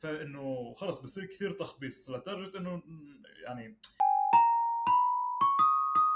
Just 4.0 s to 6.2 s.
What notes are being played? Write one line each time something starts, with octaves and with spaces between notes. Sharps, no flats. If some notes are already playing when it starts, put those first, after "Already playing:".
Already playing: G5 G#5
A#5
B5
C#6
D#6
D#6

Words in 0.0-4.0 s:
فانه خلص بصير كثير تخبيص. لدرجة إنه يعني